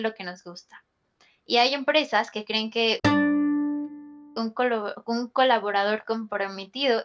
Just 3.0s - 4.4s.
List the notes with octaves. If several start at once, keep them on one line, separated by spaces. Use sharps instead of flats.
D4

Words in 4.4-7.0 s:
un, colaborador comprometido